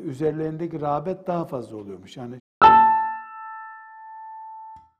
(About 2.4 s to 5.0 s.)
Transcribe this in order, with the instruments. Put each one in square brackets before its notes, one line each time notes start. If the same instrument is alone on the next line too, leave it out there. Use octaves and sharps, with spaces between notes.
[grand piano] A5 E6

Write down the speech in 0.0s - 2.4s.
üzerlerindeki rağbet daha fazla oluyormuş. Yani